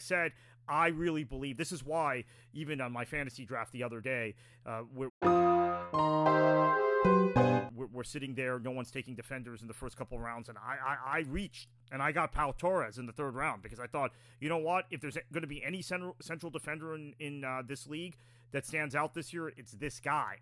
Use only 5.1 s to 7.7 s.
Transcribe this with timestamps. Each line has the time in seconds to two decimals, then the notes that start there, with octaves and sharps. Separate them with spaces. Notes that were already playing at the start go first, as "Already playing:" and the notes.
5.22 F2 F3 F4 D#6
5.94 D#3 A#5 C6
6.26 G4 C5 E5
6.74 G#4
7.05 F#3 G4 B4
7.36 G2 B2 B3 C5 G#5